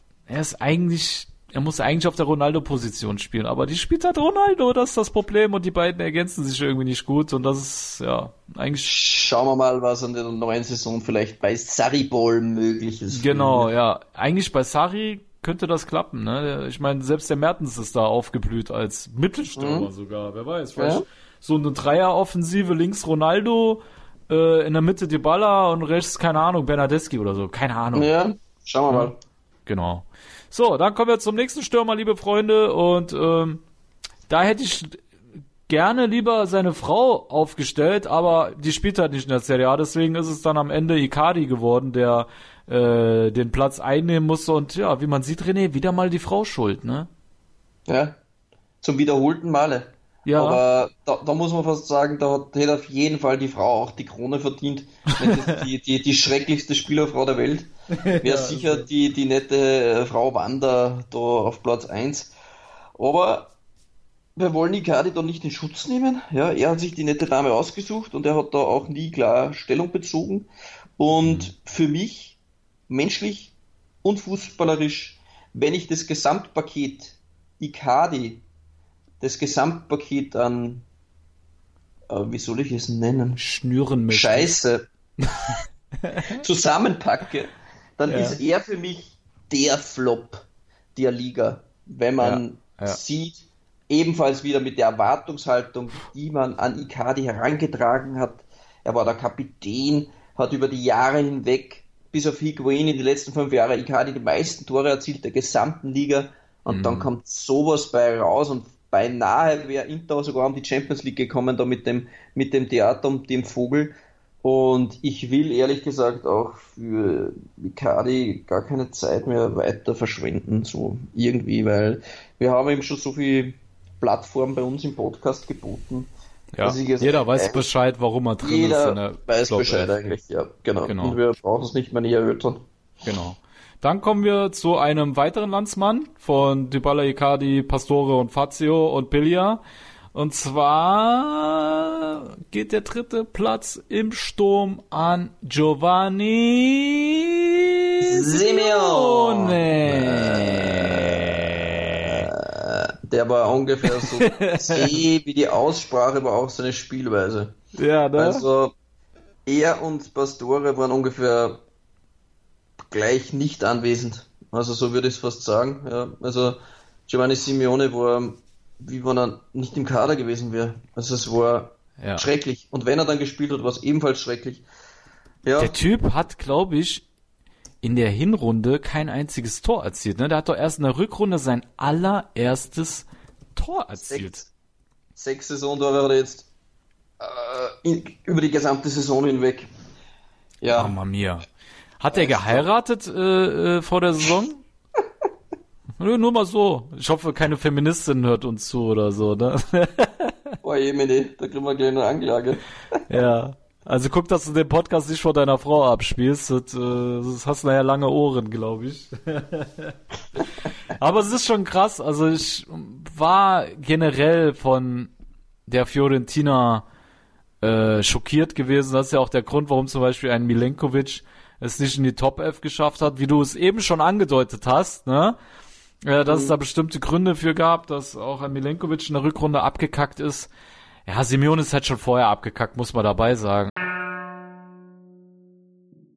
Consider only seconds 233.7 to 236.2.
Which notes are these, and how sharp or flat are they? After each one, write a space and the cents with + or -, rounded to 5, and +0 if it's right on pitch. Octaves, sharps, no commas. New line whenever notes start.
F#3 -40 D4 -40 F4 +45